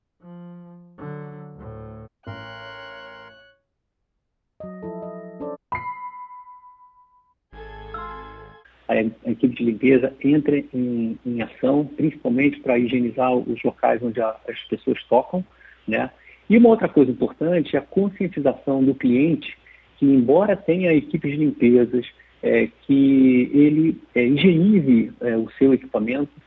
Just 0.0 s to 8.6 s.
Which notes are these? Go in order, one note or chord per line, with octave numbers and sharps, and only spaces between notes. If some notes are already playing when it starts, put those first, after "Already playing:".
F3
D3 F#3
D2 A2
A1 A#4 C#5 C6 F#6
F#3 D#5
F3 E4 A4
D#5
C#4 D4 A4 C5 D5
B5 C7
G#1 G#4 A4 G#6
F5 C6 E6